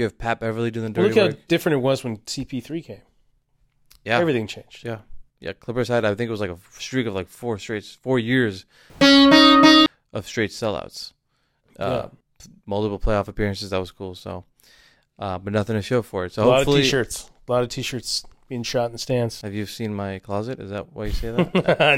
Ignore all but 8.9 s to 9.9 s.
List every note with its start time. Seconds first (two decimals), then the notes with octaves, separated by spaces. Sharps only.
9.01 C#4
9.31 D#4
9.63 D#4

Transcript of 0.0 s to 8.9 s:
You have Pat Beverley doing the Well, work. look how different it was when CP3 came. Yeah, Everything changed. Yeah, yeah. Clippers had I think it was like a streak of like four straight, four years